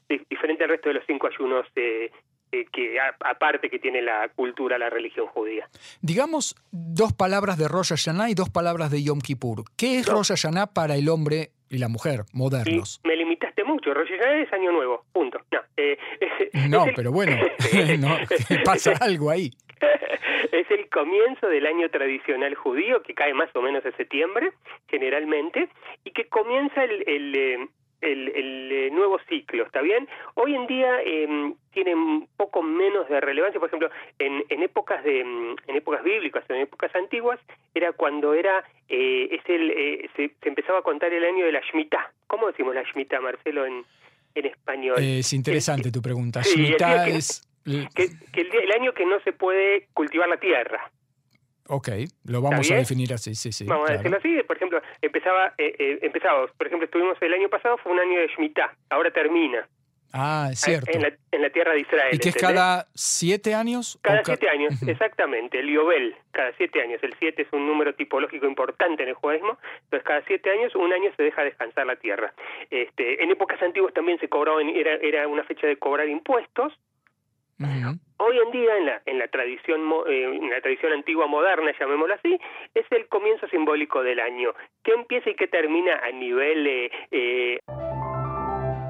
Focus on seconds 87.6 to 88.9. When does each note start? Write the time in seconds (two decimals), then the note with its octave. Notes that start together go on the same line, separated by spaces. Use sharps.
87.68 C2 D5
87.79 E5
87.91 C3 G3 A5
88.02 C6
88.14 C2 E6
88.24 D6
88.37 G3 A5
88.40 C3
88.48 G5
88.59 C2 E5